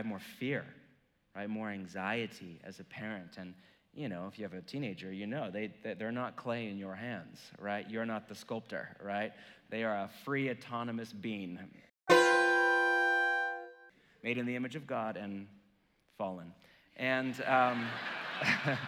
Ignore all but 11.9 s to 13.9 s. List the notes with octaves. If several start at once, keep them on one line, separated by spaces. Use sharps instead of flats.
F4 B4 G5